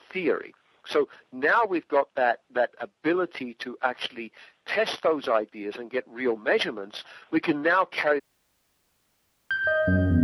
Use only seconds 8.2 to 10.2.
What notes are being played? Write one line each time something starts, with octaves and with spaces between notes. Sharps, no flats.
G6
D#5
F#2
E2